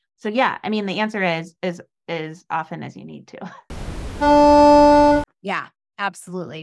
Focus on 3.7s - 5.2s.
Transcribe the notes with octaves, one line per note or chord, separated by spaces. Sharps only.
D4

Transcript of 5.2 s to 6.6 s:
Yeah, absolutely.